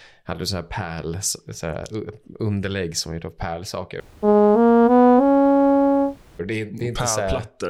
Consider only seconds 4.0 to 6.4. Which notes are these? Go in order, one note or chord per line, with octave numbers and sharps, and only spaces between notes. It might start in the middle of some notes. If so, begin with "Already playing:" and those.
G#3
A#3
B3
C#4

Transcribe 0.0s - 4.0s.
hade så här pärl, så här underlägg som gjort av pärlsaker.